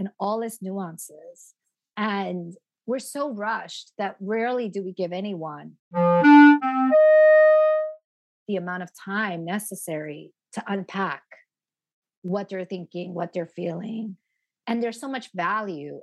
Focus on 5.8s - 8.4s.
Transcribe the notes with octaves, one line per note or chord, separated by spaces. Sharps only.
F3
D4
C4
D#5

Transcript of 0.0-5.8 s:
and all its nuances. And we're so rushed that rarely do we give anyone